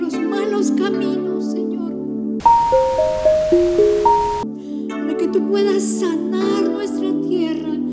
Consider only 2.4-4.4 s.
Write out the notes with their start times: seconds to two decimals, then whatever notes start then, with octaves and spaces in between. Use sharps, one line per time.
2.46 A#5
2.72 C5
2.98 D#5
3.25 D#5
3.52 F4
3.78 G#4
4.05 A#5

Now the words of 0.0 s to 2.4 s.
los caminos, Señor,